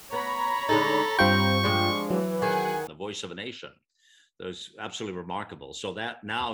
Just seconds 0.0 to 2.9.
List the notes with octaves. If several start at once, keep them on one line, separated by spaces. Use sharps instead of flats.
B3 C#5 A#5 B5
D3 G#3 D#4 A4
G2 G3 C4 F4 C5 G5 C#6
F3 G#3 D4
E3 F#3
D#3 G#4 F#5 G#5